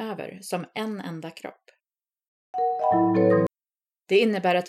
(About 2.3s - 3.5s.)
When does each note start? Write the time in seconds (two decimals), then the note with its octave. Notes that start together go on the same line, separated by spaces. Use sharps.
2.54 A#4 F#5
2.79 D#5 E5 F#5 G5 B5
2.91 A2 F#3 E4
3.14 F#3 C4 A4 B4 C#5
3.30 E3 C6 D#6 A#6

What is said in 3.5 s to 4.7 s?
Det innebär att